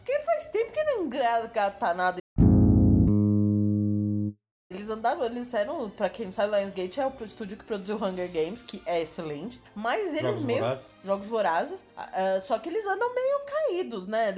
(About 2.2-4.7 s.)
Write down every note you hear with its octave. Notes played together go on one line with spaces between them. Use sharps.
A#1 F2 G#2
G#2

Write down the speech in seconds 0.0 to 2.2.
Porque faz tempo que não engata nada.